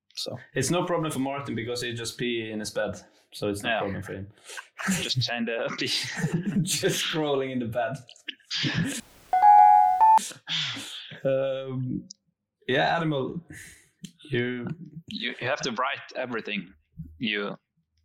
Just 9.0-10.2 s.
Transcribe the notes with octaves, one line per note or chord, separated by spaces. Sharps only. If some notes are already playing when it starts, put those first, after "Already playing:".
F#5
G#5
F#5
A5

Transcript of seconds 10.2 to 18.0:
um, yeah, animal. You you, you have to write everything you